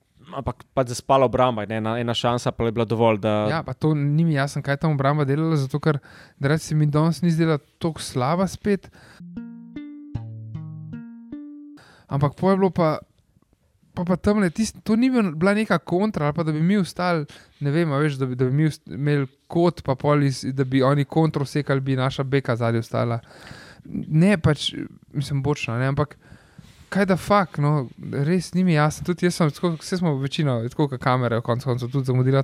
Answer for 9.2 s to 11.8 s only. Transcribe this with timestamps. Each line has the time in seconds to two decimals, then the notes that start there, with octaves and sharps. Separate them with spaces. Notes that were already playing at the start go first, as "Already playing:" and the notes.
Already playing: F3
9.37 A#3
9.76 D4
10.15 A2
10.54 D#3
10.93 A#3
11.32 D4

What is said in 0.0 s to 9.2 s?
ampak pač zaspala obramba, in ena, ena šansa pa je bila dovolj, da Ja, pa to ni mi jasno, kaj tam obramba delala, zato ker se mi danes ni zdela tako slaba spet,